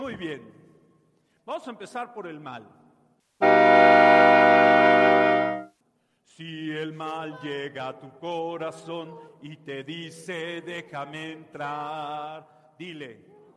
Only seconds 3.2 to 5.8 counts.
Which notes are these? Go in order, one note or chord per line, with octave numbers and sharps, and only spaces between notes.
B2 G3 D#4 G4 B4 F5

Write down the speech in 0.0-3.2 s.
Muy bien. Vamos a empezar por el mal.